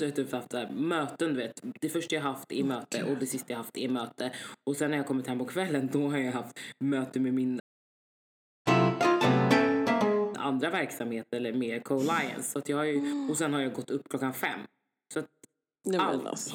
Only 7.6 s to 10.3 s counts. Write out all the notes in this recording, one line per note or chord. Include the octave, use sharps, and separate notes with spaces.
C3 F#3 E4 F4 A4
F4 D#5 F5
C3 F3 F#3 A3 B3 A5
C#4 A4 E5 G5
A#3 E5
G#3